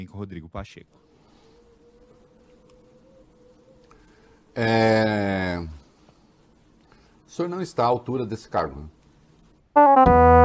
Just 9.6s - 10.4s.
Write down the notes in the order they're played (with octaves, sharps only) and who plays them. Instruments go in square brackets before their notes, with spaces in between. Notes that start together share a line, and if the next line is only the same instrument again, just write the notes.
[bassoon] D4
C#4
C4
[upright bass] E2 [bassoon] B3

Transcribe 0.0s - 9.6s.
com Rodrigo Pacheco. É... O senhor não está à altura desse cargo. né?